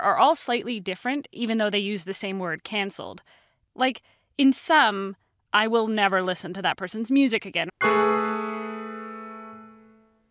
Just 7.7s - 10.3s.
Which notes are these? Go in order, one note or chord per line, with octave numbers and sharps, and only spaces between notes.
A3 G#4 B4 C#6 F#6 C7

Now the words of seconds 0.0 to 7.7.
are all slightly different, even though they use the same word canceled. Like, in some, I will never listen to that person's music again